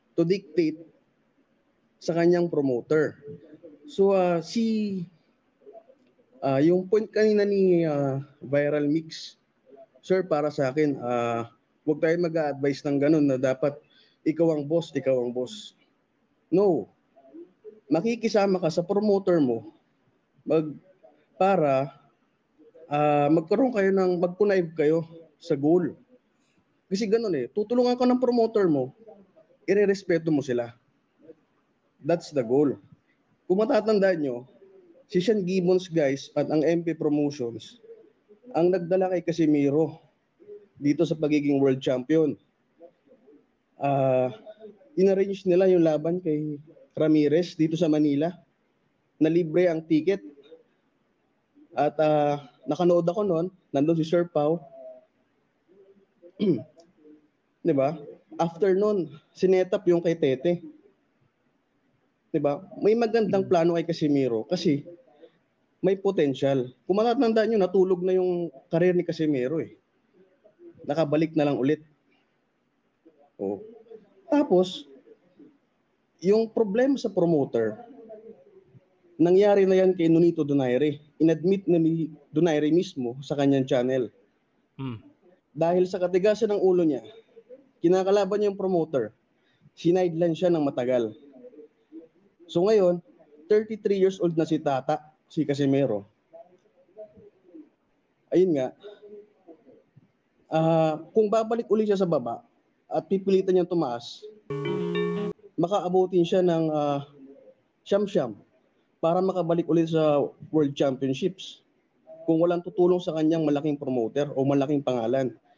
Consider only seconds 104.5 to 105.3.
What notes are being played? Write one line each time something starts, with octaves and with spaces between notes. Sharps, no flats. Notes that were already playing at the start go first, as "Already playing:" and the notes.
Already playing: D3 G#4
F#3 F4
F3
G#4
G#3